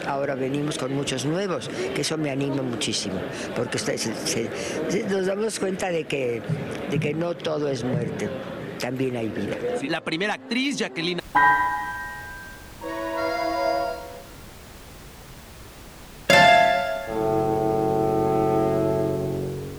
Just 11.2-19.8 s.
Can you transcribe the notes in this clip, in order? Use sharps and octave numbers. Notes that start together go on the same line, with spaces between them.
G#5 B5 G6 A#6
E4 B4 C#5 A#5
F5
C#5 E5 F5 A5 F6
F#1 A2